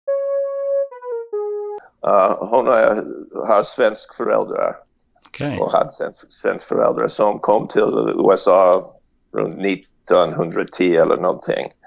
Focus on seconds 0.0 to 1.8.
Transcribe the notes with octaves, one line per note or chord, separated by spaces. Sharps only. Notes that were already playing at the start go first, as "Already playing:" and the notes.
C#5
B4
B4
A#4
G#4